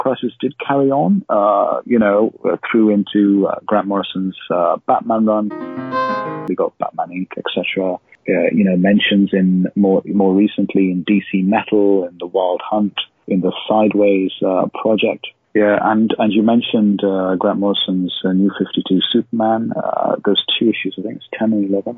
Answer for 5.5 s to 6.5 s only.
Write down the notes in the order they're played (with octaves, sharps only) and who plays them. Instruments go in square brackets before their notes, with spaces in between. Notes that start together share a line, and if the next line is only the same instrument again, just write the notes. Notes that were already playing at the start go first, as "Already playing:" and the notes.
Already playing: [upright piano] F3 D#4
C4
C3
[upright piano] C3 [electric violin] C5
[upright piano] G#3
D#3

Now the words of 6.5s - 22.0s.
We got Batman Inc., etc. Uh, you know, mentions in more more recently in DC Metal and the Wild Hunt in the Sideways uh, project. Yeah, and and you mentioned uh, Grant Morrison's uh, New Fifty Two Superman. Uh, those two issues, I think it's ten and eleven.